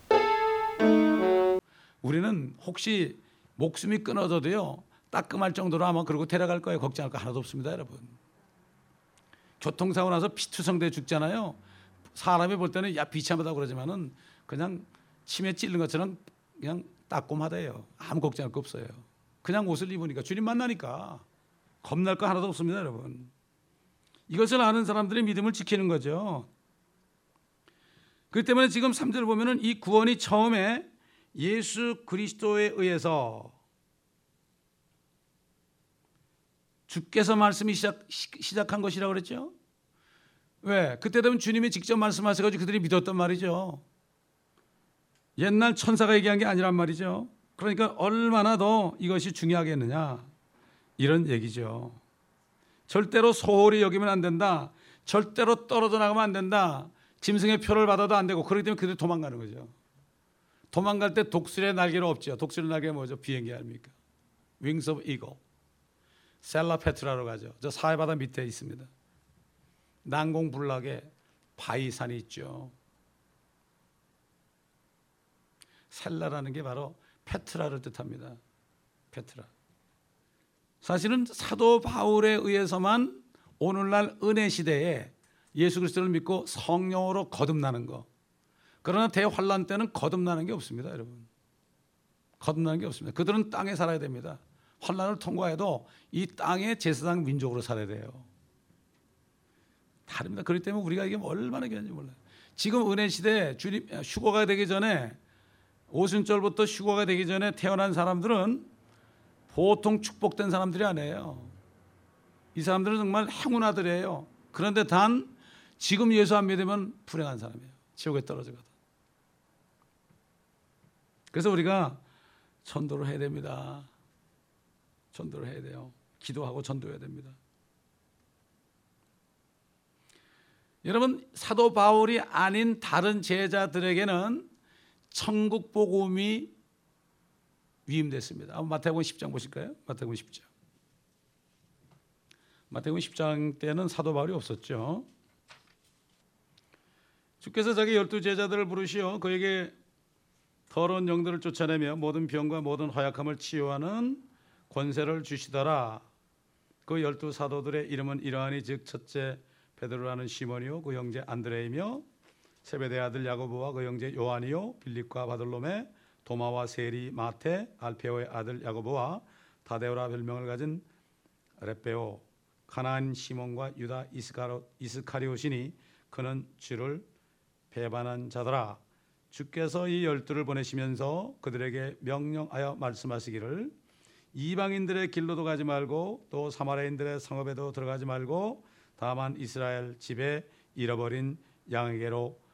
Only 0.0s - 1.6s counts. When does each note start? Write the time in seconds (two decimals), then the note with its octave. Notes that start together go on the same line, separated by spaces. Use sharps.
0.11 G#4 A4
0.80 A3 D#4
1.18 F#3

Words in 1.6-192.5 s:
우리는 혹시 목숨이 끊어져도요 따끔할 정도로 아마 그러고 데려갈 거예요. 걱정할 거 하나도 없습니다, 여러분. 교통사고 나서 피투성대 죽잖아요. 사람이 볼 때는 야 비참하다고 그러지만은 그냥 침에 찔린 것처럼 그냥 따끔하대요. 아무 걱정할 거 없어요. 그냥 옷을 입으니까 주님 만나니까 겁날 거 하나도 없습니다, 여러분. 이것을 아는 사람들의 믿음을 지키는 거죠. 그렇기 때문에 지금 3절 보면은 이 구원이 처음에 예수 그리스도에 의해서 주께서 말씀이 시작, 시작한 것이라고 그랬죠. 왜? 그때 되면 주님이 직접 말씀하셔가지고 그들이 믿었단 말이죠. 옛날 천사가 얘기한 게 아니란 말이죠. 그러니까 얼마나 더 이것이 중요하겠느냐. 이런 얘기죠. 절대로 소홀히 여기면 안 된다. 절대로 떨어져 나가면 안 된다. 짐승의 표를 받아도 안 되고 그렇기 때문에 그들이 도망가는 거죠. 도망갈 때 독수리의 날개로 없죠. 독수리 날개 뭐죠? 비행기 아닙니까? Wings of Eagle. 셀라페트라로 가죠. 저 사해바다 밑에 있습니다. 난공불락에 바이산이 있죠. 셀라라는 게 바로 페트라를 뜻합니다. 페트라. 사실은 사도 바울에 의해서만 오늘날 은혜 시대에 예수 그리스도를 믿고 성령으로 거듭나는 거. 그러나 대환란 때는 거듭나는 게 없습니다, 여러분. 거듭나는 게 없습니다. 그들은 땅에 살아야 됩니다. 환란을 통과해도 이 땅의 제사장 민족으로 살아야 돼요. 다릅니다. 그렇기 때문에 우리가 이게 얼마나 귀한지 몰라요. 지금 은혜 시대 주님 휴거가 되기 전에 오순절부터 휴거가 되기 전에 태어난 사람들은 보통 축복된 사람들이 아니에요. 이 사람들은 정말 행운 아들이에요. 그런데 단 지금 예수 안 믿으면 불행한 사람이에요. 지옥에 떨어지거든. 그래서 우리가 전도를 해야 됩니다. 전도를 해야 돼요. 기도하고 전도해야 됩니다. 여러분 사도 바울이 아닌 다른 제자들에게는 천국 복음이 위임됐습니다. 마태복음 10장 보실까요? 마태복음 10장. 마태복음 10장 때는 사도 바울이 없었죠. 주께서 자기 열두 제자들을 부르시어 그에게 더러운 영들을 쫓아내며 모든 병과 모든 허약함을 치유하는 권세를 주시더라. 그 열두 사도들의 이름은 이러하니 즉 첫째 베드로라는 시몬이요 그 형제 안드레이며 세베대 아들 야고보와 그 형제 요한이요 빌립과 바돌로메 도마와 세리 마테 알페오의 아들 야고보와 다데오라 별명을 가진 레베오 가나안 시몬과 유다 이스카로, 이스카리오시니 그는 주를 배반한 자더라. 주께서 이 열두를 보내시면서 그들에게 명령하여 말씀하시기를 이방인들의 길로도 가지 말고 또 사마리아인들의 성읍에도 들어가지 말고 다만 이스라엘 집에 잃어버린 양에게로